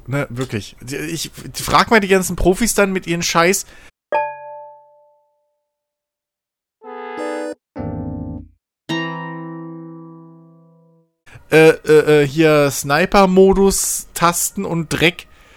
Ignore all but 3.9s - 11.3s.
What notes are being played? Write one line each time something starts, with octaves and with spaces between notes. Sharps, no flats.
D5 A5
B3 G#4 A4
D#4 B4 D5
G#1 E2 A#3 C4 D4
E3 C4 A#5